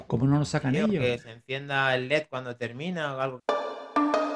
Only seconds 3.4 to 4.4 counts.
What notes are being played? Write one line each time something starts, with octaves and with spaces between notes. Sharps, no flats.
D5
D4
D#5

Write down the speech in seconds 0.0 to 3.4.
como no lo sacan ellos? Que se encienda el LED cuando termina o algo